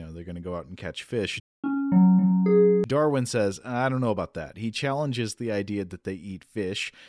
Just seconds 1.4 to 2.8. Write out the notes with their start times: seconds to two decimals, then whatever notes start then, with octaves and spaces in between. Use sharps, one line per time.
1.64 C#4
1.92 F#3
2.19 F#3
2.46 G#4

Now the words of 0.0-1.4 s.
You know, they're going to go out and catch fish.